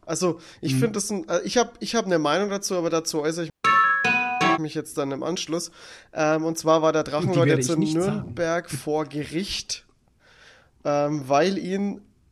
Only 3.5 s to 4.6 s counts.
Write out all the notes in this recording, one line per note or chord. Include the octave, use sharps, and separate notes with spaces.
C#5 E6 A6
G#6
B3 D#7
G3 E4 C#5